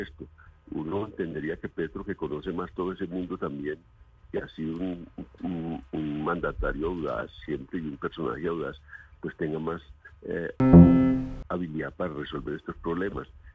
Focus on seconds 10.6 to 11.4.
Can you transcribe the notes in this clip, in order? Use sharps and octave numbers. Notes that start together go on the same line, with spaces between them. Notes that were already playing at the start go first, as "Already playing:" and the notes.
Already playing: C3
F2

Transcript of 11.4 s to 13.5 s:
habilidad para resolver estos problemas.